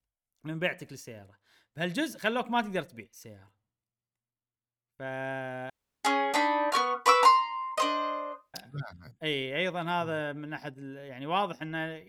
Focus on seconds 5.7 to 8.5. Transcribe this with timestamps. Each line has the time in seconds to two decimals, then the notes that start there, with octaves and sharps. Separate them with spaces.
6.05 C#4 G#4
6.34 D4 D#4 B5
6.72 B3 G4 C#6 F6
7.06 B4 C#6 D6 E6
7.23 A#5 C6
7.78 D4 C5 D#5